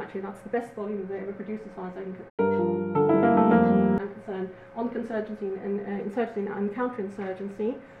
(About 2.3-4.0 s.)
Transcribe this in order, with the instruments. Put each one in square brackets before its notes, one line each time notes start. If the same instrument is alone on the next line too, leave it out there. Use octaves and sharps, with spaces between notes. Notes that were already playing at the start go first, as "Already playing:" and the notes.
[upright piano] G2 A#4
F3
F3
D3 A4
E4
G2
A#3
G2 A3
F2 A#3
G3